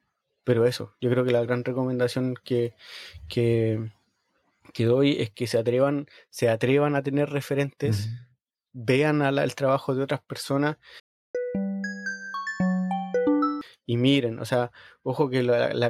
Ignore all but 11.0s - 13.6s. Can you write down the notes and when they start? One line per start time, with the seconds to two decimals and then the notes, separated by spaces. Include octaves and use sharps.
11.35 B4
11.55 G3
11.84 G#6
12.06 G6
12.34 C#6
12.47 A6
12.60 F#3
12.91 G5
13.14 B4
13.27 D4
13.42 E6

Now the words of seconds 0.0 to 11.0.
pero eso, yo creo que la gran recomendación que, que, que doy es que se atrevan, se atrevan a tener referentes vean el trabajo de otras personas